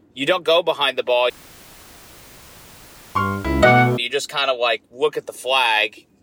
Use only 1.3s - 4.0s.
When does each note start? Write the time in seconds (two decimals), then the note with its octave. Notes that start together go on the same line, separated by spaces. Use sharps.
3.15 G2 C6 C#6 F6
3.44 C#2 E4
3.63 B2 E3 A3 D#5 F#5 D6